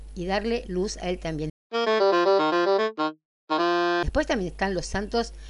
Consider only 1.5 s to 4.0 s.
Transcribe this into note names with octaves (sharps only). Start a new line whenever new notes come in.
A#3
A3
G3
F3
G3
D#3
F3
G3
A3
D#3
D#3
F3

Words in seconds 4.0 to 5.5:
Después también están los santos